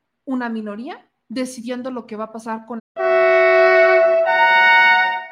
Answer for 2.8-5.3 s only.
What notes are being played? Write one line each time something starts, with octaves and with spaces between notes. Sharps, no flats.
F#4 E5
F#5 A#5